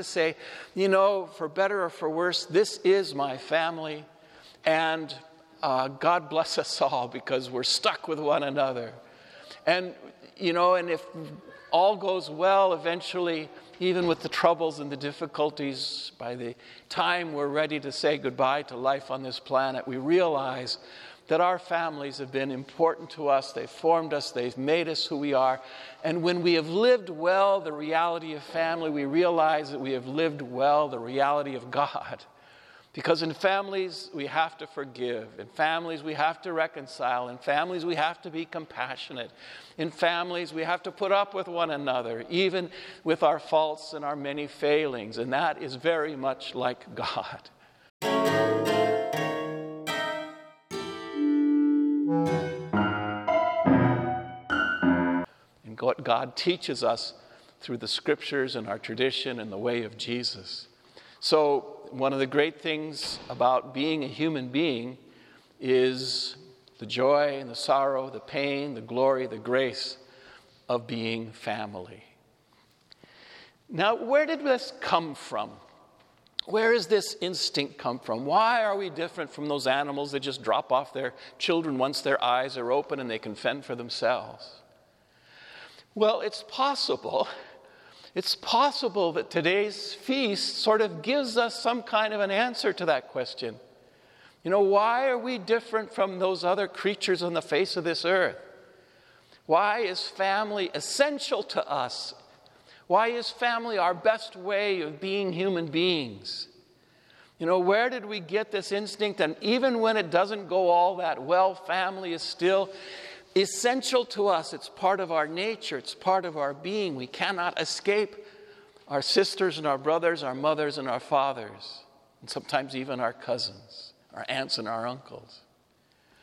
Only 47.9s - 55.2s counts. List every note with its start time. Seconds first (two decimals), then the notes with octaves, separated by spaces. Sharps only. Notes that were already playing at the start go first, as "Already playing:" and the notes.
48.02 F#3 A3 C#4 E4
48.25 A2 D#3 D#4
48.65 A3 F4 C5 A#5
49.13 D#3 C#5
49.87 D#4 E5 G5
50.71 E4 G4 A4
51.13 D4
52.06 E3
52.26 D#3 D#4 F#4
52.73 G#2 A#5 F6
53.28 E5 F5 B5
53.65 G1 F2 B2
53.85 F#5
54.50 F6 F#6
54.82 F2